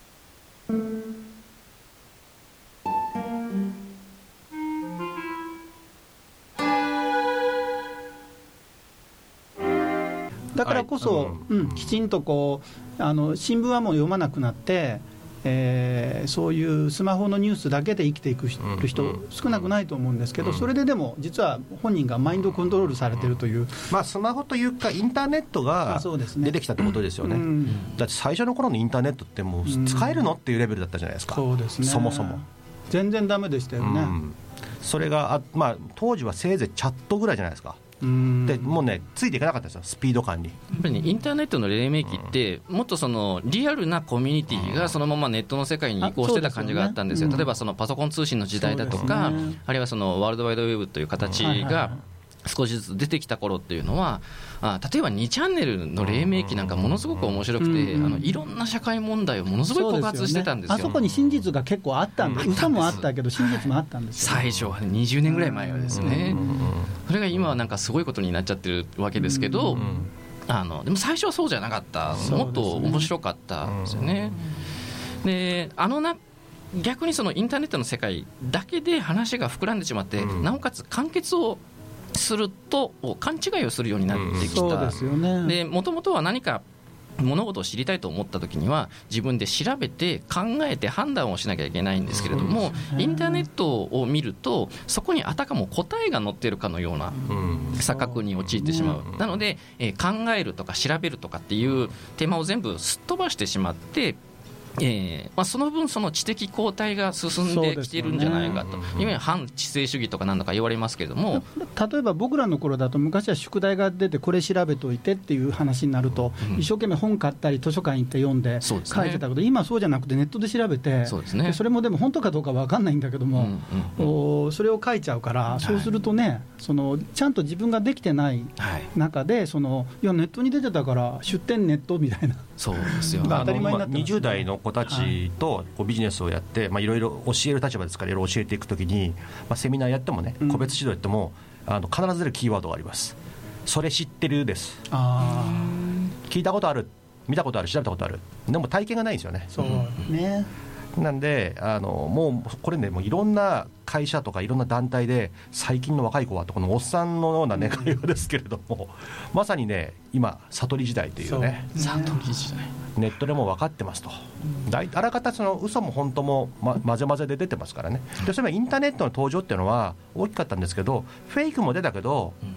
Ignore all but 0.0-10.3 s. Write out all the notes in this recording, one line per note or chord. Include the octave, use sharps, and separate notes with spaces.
A3
A5
A#3
G3
D#4
F3
F4
E4
D4 B4 G#5
F2 C4 D#4 F4 G4